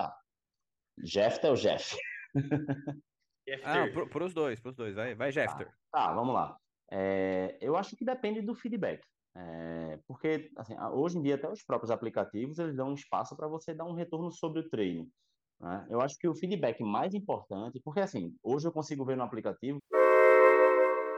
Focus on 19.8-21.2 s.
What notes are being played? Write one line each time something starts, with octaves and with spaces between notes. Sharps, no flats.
D#4 F#4 A4 C5